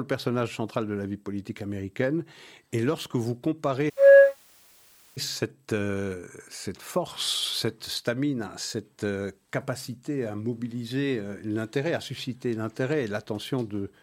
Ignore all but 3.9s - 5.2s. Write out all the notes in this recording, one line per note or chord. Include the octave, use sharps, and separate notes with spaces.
C#5